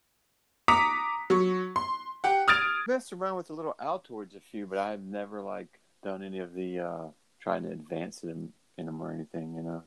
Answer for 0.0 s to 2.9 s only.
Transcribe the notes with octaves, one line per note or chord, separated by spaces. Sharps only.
A#5 D6 D#6 B6 C#7 F7
F#3 C#6
C6
G4 F#5
D#6 F6 G#6 A6 D7 F7